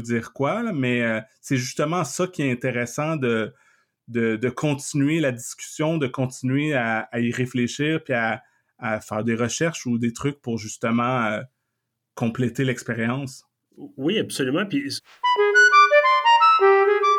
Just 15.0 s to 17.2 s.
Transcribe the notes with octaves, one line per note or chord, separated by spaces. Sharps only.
B5
G#4
F#6
D6
D5
C6
A#5
E6
G4
G#4
D6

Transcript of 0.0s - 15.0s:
dire quoi, mais c'est justement ça qui est intéressant de, de, continuer la discussion, de continuer à, y réfléchir, puis à, à, faire des recherches ou des trucs pour justement compléter l'expérience. Oui, absolument. Puis